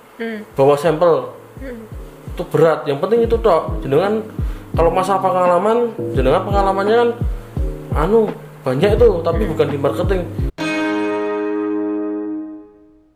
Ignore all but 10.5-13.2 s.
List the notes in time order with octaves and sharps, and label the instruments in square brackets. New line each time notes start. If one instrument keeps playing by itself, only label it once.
[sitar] G#2 D#4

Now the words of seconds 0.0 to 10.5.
Hmm. bawa sampel. Hmm. Itu berat. Yang penting itu tok. Jenengan kalau masa pengalaman jenengan pengalamannya kan anu banyak itu tapi bukan di marketing.